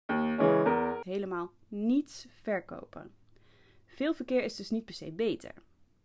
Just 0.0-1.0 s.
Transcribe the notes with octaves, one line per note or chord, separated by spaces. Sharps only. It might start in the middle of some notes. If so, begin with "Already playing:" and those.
D#2
C#3 E3 G#3 C#4
E2 A#4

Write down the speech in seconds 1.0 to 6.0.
helemaal niets verkopen. Veel verkeer is dus niet per se beter.